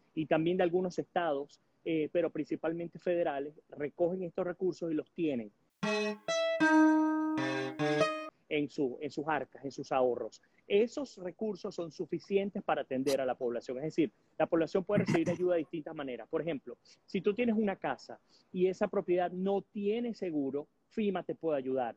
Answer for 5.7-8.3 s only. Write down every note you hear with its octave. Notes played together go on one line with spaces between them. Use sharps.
G#3
E5
D#4
C3
D3
D#5